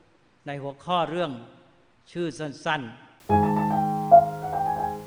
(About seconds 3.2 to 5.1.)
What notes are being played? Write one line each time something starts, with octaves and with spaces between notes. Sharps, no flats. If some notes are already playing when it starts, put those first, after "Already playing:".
G#2 D#3 G#3 G#5
A5
A5
G5
F5
F#5
G5
G#5
G5
G#5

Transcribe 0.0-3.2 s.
ในหัวข้อเรื่องชื่อสั้น